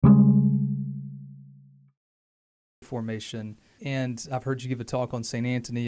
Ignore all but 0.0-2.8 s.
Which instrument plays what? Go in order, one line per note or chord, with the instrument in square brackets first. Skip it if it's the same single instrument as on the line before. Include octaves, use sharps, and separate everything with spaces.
[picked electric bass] C#3 G3 G#3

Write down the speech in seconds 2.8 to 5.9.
formation. And I've heard you give a talk on St. Anthony.